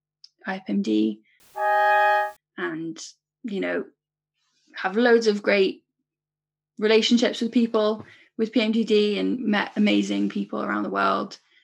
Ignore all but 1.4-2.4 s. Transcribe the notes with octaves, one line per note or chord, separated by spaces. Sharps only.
G4 D#5 G#5